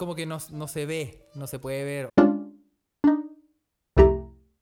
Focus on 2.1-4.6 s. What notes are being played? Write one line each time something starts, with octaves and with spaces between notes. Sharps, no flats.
G3 G#3 C#4 D4 F4
D4 D#4
C2 F2 A3 E4 G4 A#5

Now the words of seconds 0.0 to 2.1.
como que no, no se ve, no se puede ver.